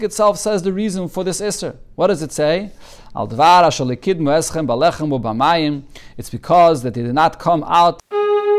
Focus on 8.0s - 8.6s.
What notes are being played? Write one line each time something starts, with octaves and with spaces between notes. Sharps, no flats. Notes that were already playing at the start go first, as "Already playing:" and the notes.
G#4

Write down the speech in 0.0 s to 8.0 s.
itself says the reason for this Isser. What does it say? Al It's because that they did not come out